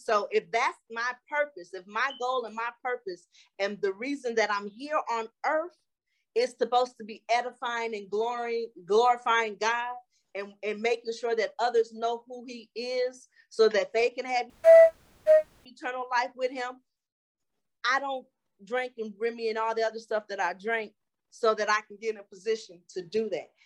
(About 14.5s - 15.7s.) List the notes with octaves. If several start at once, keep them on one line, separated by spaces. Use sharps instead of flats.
E5
D#5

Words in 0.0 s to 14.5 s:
So if that's my purpose, if my goal and my purpose and the reason that I'm here on earth is supposed to be edifying and glory, glorifying God and, and making sure that others know who he is so that they can have